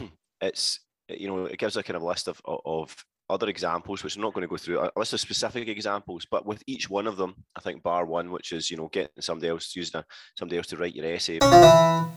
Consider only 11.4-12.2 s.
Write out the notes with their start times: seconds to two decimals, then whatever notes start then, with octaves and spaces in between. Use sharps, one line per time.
11.41 C#4
11.52 F3
11.62 E3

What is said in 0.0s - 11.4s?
it's you know it gives a kind of list of of other examples, which I'm not going to go through a list of specific examples, but with each one of them, I think bar one, which is you know getting somebody else using a, somebody else to write your essay,